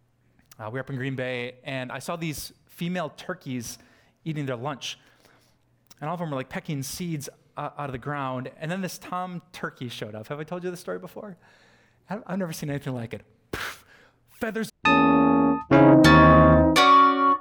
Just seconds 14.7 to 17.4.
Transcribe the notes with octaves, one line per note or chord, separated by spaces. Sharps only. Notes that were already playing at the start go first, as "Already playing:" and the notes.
E2 A#3 C#4 A5 D#6
C#3 E3 C4 C#4 D#4 E4
D#2 C#4 A6
C#4 F#4 D5 D6